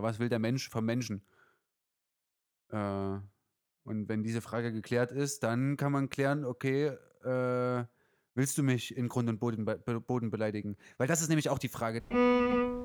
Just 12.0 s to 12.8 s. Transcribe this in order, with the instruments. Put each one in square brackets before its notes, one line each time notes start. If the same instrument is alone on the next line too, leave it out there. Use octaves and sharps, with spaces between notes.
[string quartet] B3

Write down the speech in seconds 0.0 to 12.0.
Was will der Mensch vom Menschen? Äh, und wenn diese Frage geklärt ist, dann kann man klären, okay, äh, willst du mich in Grund und Boden, be Boden beleidigen? Weil das ist nämlich auch die Frage.